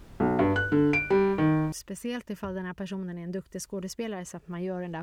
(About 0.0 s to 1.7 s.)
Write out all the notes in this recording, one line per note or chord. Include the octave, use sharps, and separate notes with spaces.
B1
G2
F#6
D3
D7
G3
D#3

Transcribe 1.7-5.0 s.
Speciellt ifall den här personen är en duktig skådespelare så att man gör den där